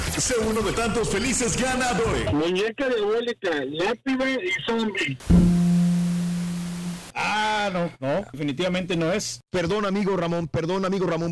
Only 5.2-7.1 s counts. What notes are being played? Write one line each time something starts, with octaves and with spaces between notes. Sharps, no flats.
F3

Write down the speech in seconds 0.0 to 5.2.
Sé uno de tantos felices ganadores. Muñeca diabólica, lápida y zombie.